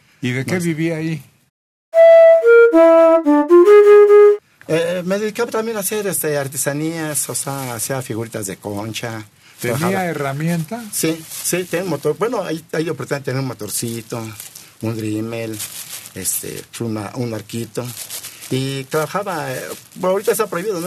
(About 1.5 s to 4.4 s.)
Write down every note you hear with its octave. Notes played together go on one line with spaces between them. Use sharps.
E5
A#4
E4
D4
F4
G#4
G#4
G#4